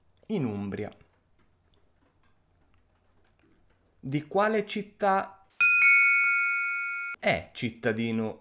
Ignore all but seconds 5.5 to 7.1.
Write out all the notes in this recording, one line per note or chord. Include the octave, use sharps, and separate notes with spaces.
F6 D#7
F6 C#7
F6
F6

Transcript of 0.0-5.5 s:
in Umbria. Di quale città